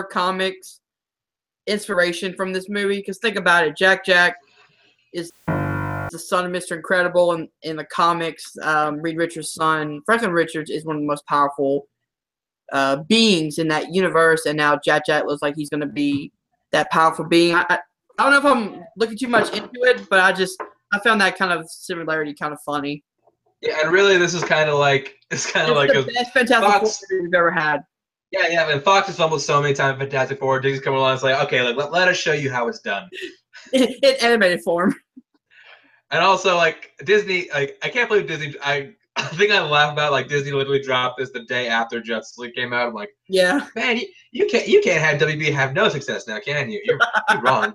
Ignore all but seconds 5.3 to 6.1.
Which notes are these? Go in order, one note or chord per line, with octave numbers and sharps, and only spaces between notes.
G1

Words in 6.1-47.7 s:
the son of Mr. Incredible, and in the comics, um, Reed Richards' son, Franklin Richards, is one of the most powerful uh, beings in that universe, and now Jack Jack looks like he's going to be that powerful being. I, I, I don't know if I'm looking too much into it, but I just I found that kind of similarity kind of funny. Yeah, and really, this is kind of like it's kind of like the a best Fantastic Fox- Four we've ever had. yeah, yeah. And Fox has almost so many times Fantastic Four. Disney's coming along, it's like okay, like let, let us show you how it's done. in animated form. And also like Disney, like I can't believe Disney. I I think I laugh about like Disney literally dropped this the day after Justice League came out. I'm like, Yeah. man, you, you can't you can't have WB have no success now, can you? You're, you're wrong,